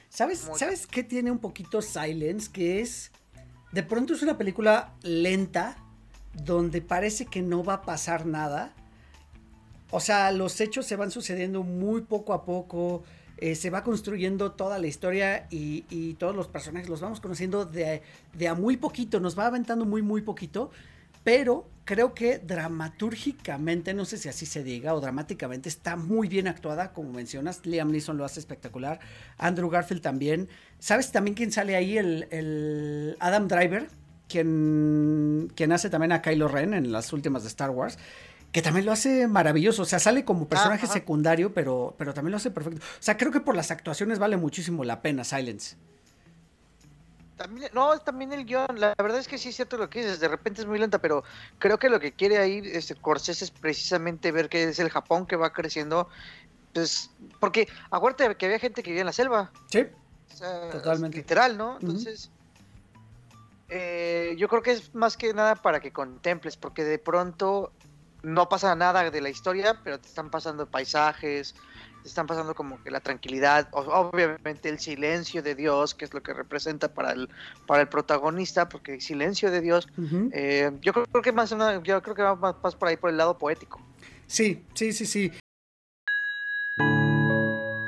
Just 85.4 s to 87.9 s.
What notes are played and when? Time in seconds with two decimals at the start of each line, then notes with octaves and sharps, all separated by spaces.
86.08 G#6
86.79 A2 D3 G#5 B5 G#6
87.30 C#5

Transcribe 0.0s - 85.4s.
¿Sabes, Muy ¿Sabes qué tiene un poquito Silence? Que es. De pronto es una película lenta. Donde parece que no va a pasar nada. O sea, los hechos se van sucediendo muy poco a poco. eh, se va construyendo toda la historia y, y todos los personajes los vamos conociendo de, de a muy poquito. Nos va aventando muy, muy poquito. Pero creo que dramatúrgicamente, no sé si así se diga, o dramáticamente está muy bien actuada, como mencionas. Liam Neeson lo hace espectacular. Andrew Garfield también. ¿Sabes también quién sale ahí? El, el Adam Driver, quien, quien hace también a Kylo Ren en las últimas de Star Wars. Que también lo hace maravilloso. O sea, sale como personaje ajá. secundario, pero, pero también lo hace perfecto. O sea, creo que por las actuaciones vale muchísimo la pena Silence. También, no, también el guion, la verdad es que sí es cierto lo que dices, de repente es muy lenta, pero creo que lo que quiere ahí este Corsés es precisamente ver que es el Japón que va creciendo, pues, porque acuérdate que había gente que vivía en la selva, Sí. o sea, Totalmente. literal, ¿no? Entonces, eh, yo creo que es más que nada para que contemples, porque de pronto no pasa nada de la historia, pero te están pasando paisajes, están pasando como que la tranquilidad, obviamente el silencio de Dios, que es lo que representa para el, para el protagonista, porque el silencio de Dios, eh, yo creo que más una- yo creo que va más, más por ahí por el lado poético. Sí, sí, sí, sí.